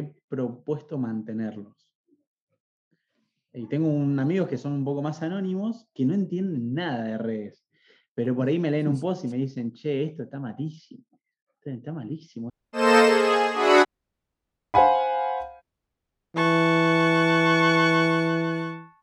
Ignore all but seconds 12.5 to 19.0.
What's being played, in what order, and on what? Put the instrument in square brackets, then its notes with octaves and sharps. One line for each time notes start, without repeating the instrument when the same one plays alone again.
[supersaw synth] A#3 A4 C5 D#5 E7
G#4
D4 F#4 G#4 E5 F#5 B5
[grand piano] C5 F5 F#5 G#5 B5
[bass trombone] E3 [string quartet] A5 C#6 F#6